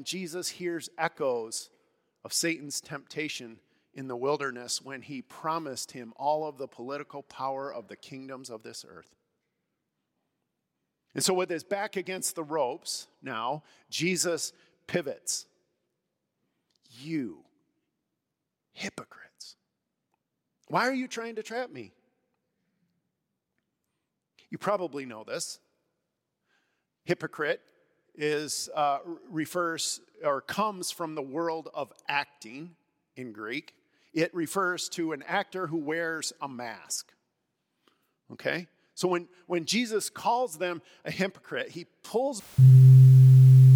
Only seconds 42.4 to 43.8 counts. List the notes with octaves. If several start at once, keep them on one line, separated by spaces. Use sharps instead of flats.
C3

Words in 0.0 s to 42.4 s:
Jesus hears echoes of Satan's temptation in the wilderness when he promised him all of the political power of the kingdoms of this earth. And so, with his back against the ropes, now, Jesus pivots. You hypocrites. Why are you trying to trap me? You probably know this. Hypocrite is uh, refers or comes from the world of acting in Greek. It refers to an actor who wears a mask. Okay? So when, when Jesus calls them a hypocrite, he pulls